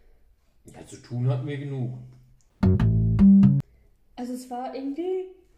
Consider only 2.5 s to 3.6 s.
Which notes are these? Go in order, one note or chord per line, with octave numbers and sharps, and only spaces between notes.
F#2
A1
G3
C#3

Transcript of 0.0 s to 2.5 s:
ja, zu tun hatten wir genug.